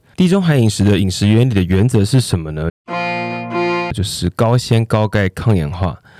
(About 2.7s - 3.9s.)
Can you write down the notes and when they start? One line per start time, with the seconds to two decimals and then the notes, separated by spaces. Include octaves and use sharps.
2.89 A#2 F3 F4
3.52 F3 F4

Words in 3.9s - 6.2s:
就是高纤、高钙、抗氧化，